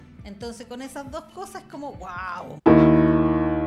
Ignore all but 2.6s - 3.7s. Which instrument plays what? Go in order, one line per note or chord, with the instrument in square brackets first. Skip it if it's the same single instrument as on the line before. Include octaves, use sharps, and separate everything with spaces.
[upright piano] D#2 D#3 E4